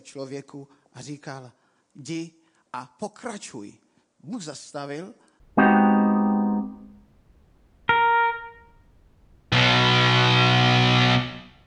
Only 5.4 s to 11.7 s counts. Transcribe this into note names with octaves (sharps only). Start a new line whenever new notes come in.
G#3 B3 C4 D#4 F#4 G4
A#4
B1 B2